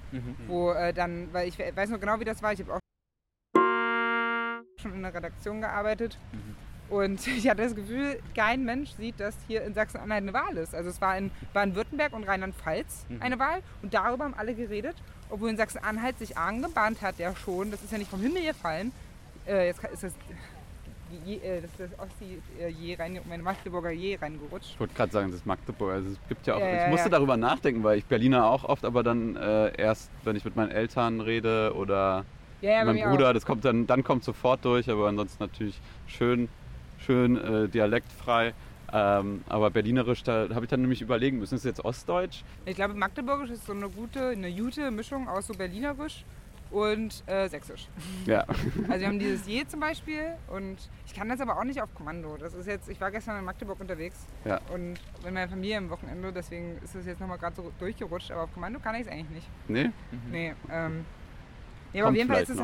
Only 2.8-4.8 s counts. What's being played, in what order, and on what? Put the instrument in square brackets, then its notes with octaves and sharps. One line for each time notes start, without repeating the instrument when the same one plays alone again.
[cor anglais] A#3 [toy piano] F#4